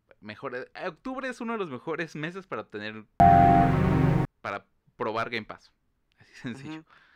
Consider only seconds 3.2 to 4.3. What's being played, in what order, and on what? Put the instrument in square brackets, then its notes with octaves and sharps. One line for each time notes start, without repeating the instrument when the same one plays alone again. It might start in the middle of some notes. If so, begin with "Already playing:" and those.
Already playing: [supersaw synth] F2 C3 D#3 F#3 [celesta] F5 G5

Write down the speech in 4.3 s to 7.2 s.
para probar Game Pass. Así sencillo.